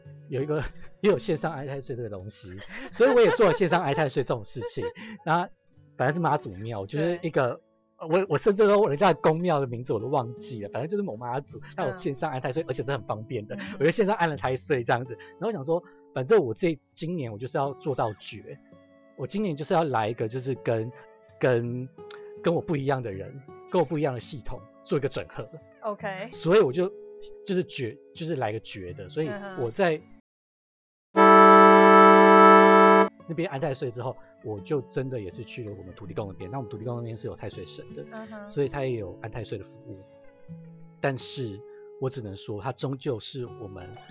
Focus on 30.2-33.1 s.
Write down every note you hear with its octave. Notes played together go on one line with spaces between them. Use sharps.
G3 E4 A4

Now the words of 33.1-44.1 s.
那边安太岁之后，我就真的也是去了我们土地公那边，那我们土地公那边是有太岁神的，所以他也有安太岁的服务，但是我只能说，它终究是我们